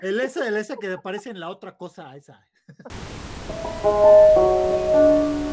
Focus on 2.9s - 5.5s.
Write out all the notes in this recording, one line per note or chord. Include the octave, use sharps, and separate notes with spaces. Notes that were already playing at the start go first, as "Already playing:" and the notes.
E5
B5
G#3
A5
F#3
D#5
D4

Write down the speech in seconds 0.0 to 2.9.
El ese el ese que aparece en la otra cosa esa.